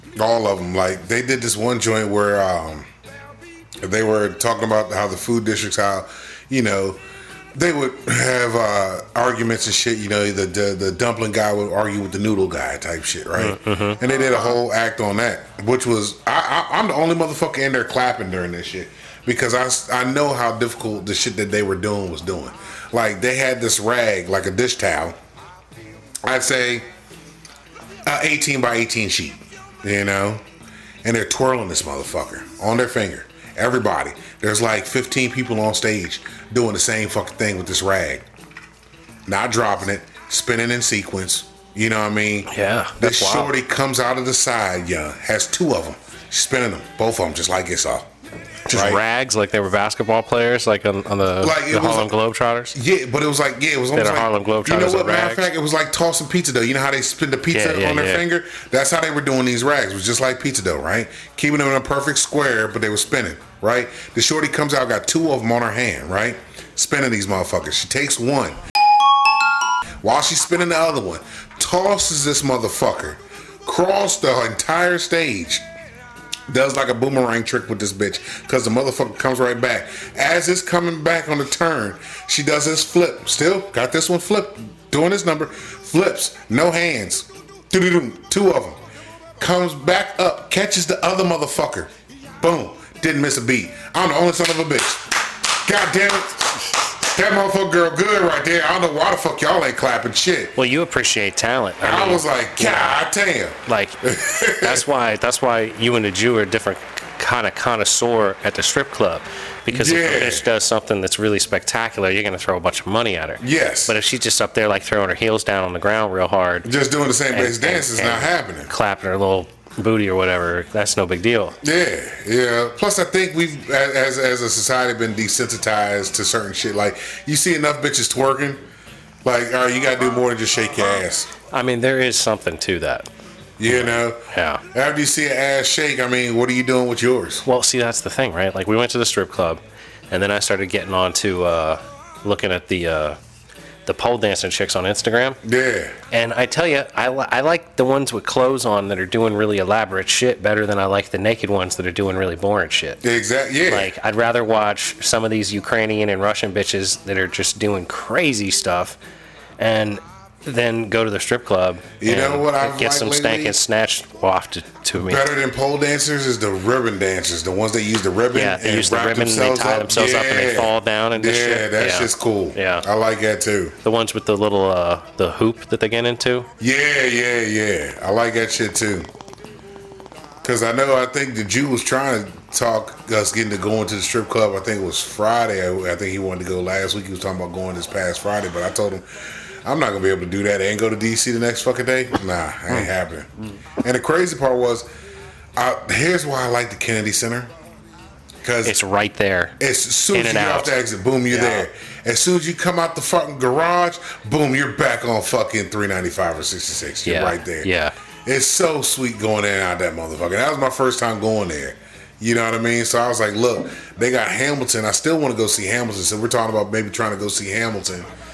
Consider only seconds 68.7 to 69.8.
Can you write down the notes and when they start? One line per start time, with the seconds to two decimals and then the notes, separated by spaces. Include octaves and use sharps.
68.75 G#5
69.00 C#6
69.25 A5
69.41 F6
69.61 B5